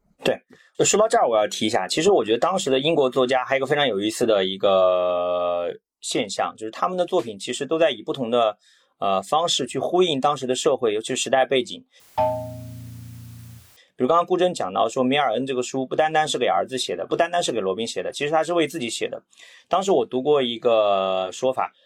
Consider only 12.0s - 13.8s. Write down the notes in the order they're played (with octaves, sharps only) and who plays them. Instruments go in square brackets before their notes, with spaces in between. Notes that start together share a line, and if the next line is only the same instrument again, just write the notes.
[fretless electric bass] F2 A#2 C4 [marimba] D#5 G5 A5